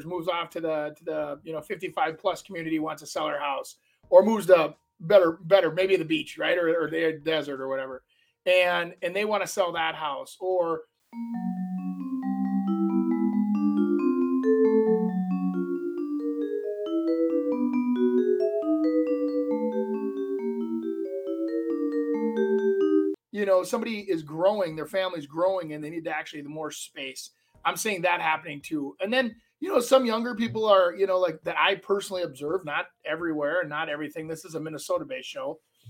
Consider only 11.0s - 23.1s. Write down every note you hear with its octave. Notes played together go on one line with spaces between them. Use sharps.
A#3
F#3
F#3
C#4
C4
G3
G3
E4
B3
G#3
G#3
D4
F4
C4
C4
A4
A3
F#3
F#3
C#4
F4
D4
D4
A#4
G#4
D#5
E4
B4
D4
B3
B3
F#4
G#4
E5
D#4
B4
D4
B4
A3
G4
C#4
G4
A#3
E4
G4
C#5
E4
A#4
D4
A#4
A3
G4
G4
D#4